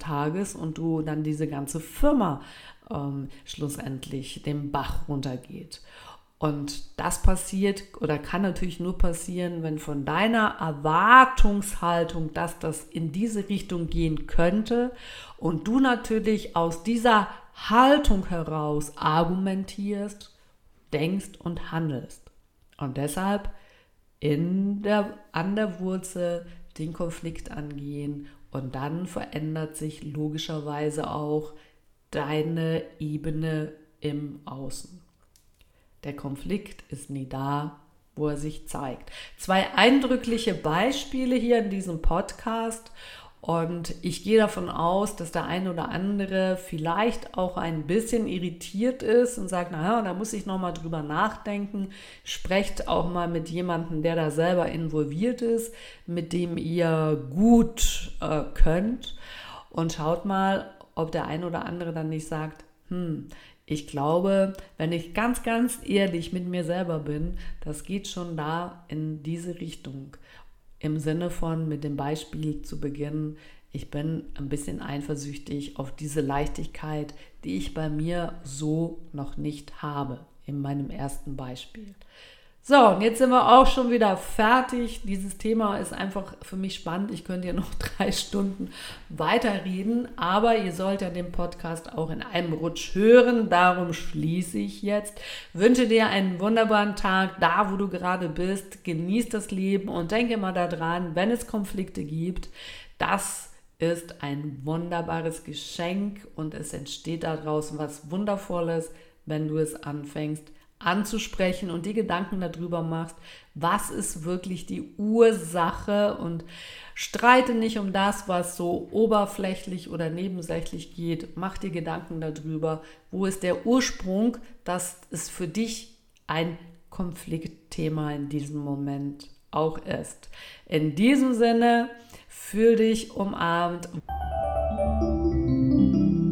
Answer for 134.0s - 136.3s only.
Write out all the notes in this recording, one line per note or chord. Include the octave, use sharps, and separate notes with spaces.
D2 G5
D2 F#5
E5
D2 D5
D2 E5
A3
D5
D2
C2 E4
C2
E4
C3
C3 C4
C3
D4
G3
E3 E4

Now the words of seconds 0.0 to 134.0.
Tages und du dann diese ganze Firma ähm, schlussendlich dem Bach runtergeht. Und das passiert oder kann natürlich nur passieren, wenn von deiner Erwartungshaltung, dass das in diese Richtung gehen könnte und du natürlich aus dieser Haltung heraus argumentierst, denkst und handelst. Und deshalb in der, an der Wurzel den Konflikt angehen und dann verändert sich logischerweise auch deine Ebene im Außen. Der Konflikt ist nie da, wo er sich zeigt. Zwei eindrückliche Beispiele hier in diesem Podcast Und ich gehe davon aus, dass der eine oder andere vielleicht auch ein bisschen irritiert ist und sagt, naja, da muss ich nochmal drüber nachdenken. Sprecht auch mal mit jemandem, der da selber involviert ist, mit dem ihr gut äh, könnt. Und schaut mal, ob der eine oder andere dann nicht sagt, hm, ich glaube, wenn ich ganz, ganz ehrlich mit mir selber bin, das geht schon da in diese Richtung im Sinne von mit dem Beispiel zu beginnen, ich bin ein bisschen eifersüchtig auf diese Leichtigkeit, die ich bei mir so noch nicht habe, in meinem ersten Beispiel. So, und jetzt sind wir auch schon wieder fertig. Dieses Thema ist einfach für mich spannend. Ich könnte ja noch drei Stunden weiterreden, aber ihr sollt ja den Podcast auch in einem Rutsch hören. Darum schließe ich jetzt. Wünsche dir einen wunderbaren Tag, da wo du gerade bist. Genieß das Leben und denke mal daran, wenn es Konflikte gibt, das ist ein wunderbares Geschenk und es entsteht daraus was Wundervolles, wenn du es anfängst anzusprechen und die Gedanken darüber machst, was ist wirklich die Ursache und streite nicht um das, was so oberflächlich oder nebensächlich geht. Mach dir Gedanken darüber, wo ist der Ursprung, dass es für dich ein Konfliktthema in diesem Moment auch ist. In diesem Sinne, fühl dich umarmt.